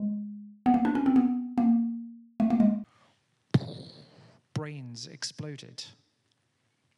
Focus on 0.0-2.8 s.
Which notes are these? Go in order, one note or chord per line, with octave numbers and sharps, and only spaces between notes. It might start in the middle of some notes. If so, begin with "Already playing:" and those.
Already playing: G#3
B3
A#3
D4
C#4
C4
B3
A#3
A3
A#3
G#3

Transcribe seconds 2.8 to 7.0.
Brains exploded.